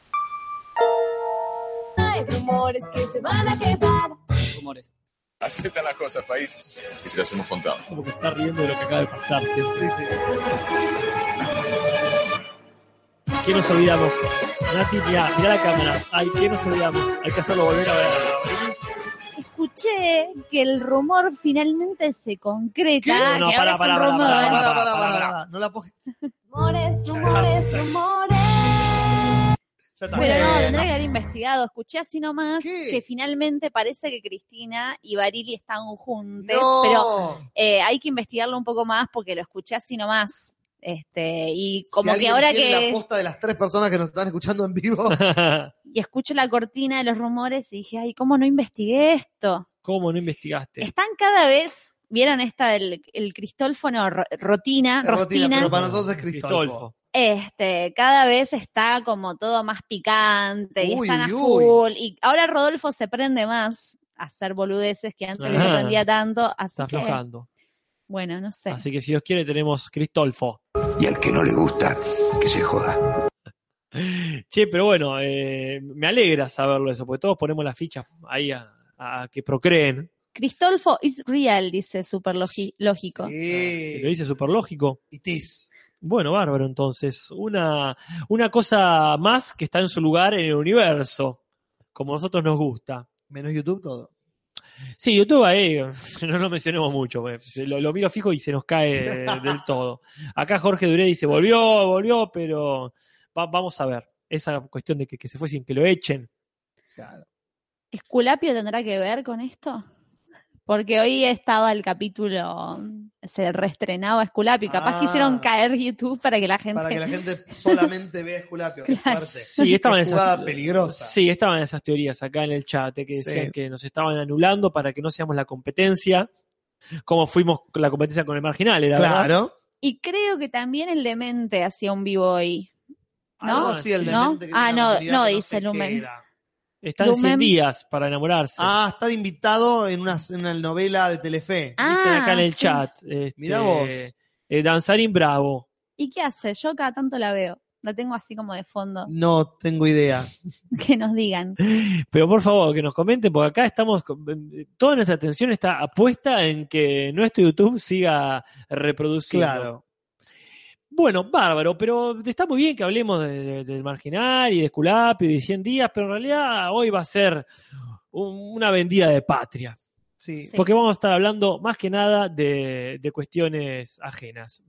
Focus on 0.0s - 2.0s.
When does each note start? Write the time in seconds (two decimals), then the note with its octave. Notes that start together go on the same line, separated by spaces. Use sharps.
0.14 D6
0.76 A#4 E5 F5 A5 A#5